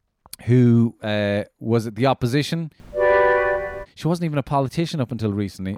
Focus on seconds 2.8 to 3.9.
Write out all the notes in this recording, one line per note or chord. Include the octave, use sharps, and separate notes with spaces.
F#4 G4 B4 D5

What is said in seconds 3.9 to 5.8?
She wasn't even a politician up until recently.